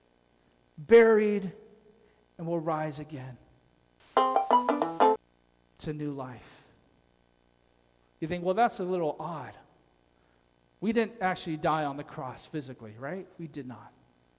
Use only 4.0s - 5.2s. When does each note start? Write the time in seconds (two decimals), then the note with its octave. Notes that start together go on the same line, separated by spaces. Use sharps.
4.17 C4 G#4
4.36 G5
4.51 B3 B5
4.69 B3 D4
4.82 E3
5.00 A3 C4 A4